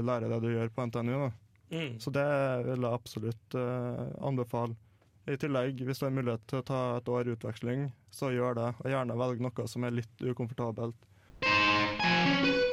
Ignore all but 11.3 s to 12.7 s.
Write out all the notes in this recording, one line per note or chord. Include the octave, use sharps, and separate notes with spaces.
D#4 C5
F3 G#5
C#4
B4